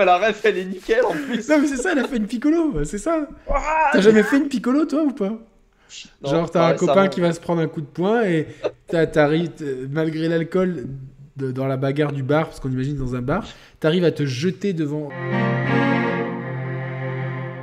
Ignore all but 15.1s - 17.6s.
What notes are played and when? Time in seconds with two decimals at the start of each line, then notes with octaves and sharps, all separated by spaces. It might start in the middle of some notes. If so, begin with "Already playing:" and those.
Already playing: C3 F3
15.31 G3 A#3
15.66 A#3 C#4
16.35 C3 F3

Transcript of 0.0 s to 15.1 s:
la ref, elle est nickel en plus. non mais c'est ça, elle a fait une piccolo, c'est ça. Ah, T'as jamais fait une piccolo toi ou pas? Non, Genre, t'as un copain qui va se prendre un coup de poing et t'arrives, malgré l'alcool dans la bagarre du bar, parce qu'on imagine dans un bar, t'arrives à te jeter devant,